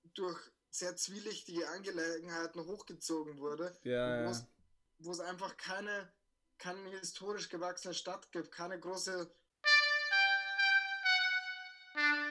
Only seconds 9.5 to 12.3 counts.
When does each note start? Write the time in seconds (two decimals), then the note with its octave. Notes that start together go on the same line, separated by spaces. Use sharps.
9.65 D5
10.12 G5
10.58 G5
11.04 F#5
11.97 D4